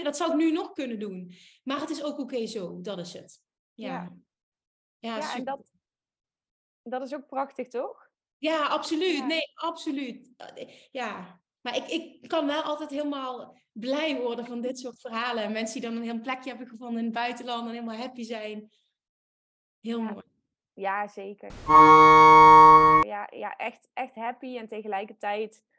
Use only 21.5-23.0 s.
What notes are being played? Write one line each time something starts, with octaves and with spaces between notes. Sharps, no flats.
D#3 A#5 C#6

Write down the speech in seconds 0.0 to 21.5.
Dat zou ik nu nog kunnen doen. Maar het is ook oké zo, dat is het. Ja, ja. ja en dat, dat is ook prachtig, toch? Ja, absoluut. Nee, absoluut. Ja, maar ik, ik kan wel altijd helemaal blij worden van dit soort verhalen. Mensen die dan een heel plekje hebben gevonden in het buitenland en helemaal happy zijn. Heel mooi. Ja, zeker.